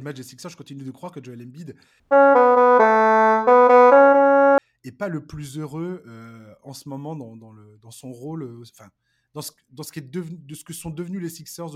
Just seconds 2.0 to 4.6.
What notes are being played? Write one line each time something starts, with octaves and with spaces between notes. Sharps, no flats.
C#4
B3
B3
A3
B3
B3
C#4
C#4